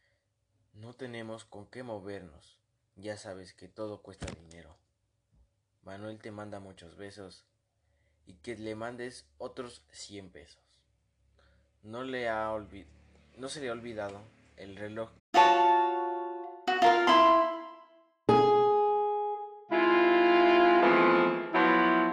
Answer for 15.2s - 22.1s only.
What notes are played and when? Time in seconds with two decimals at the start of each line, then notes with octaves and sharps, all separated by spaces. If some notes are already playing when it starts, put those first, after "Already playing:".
15.34 F4 F#4 C#5 A5
16.67 F#4
16.82 F4 A#4 F5
17.07 E4 B5 C6
18.29 G#4
19.71 C3 G#3 E4 F4
20.81 E3 F3 G#3 A3 B3 C4
21.54 F3 F#3 B3 E4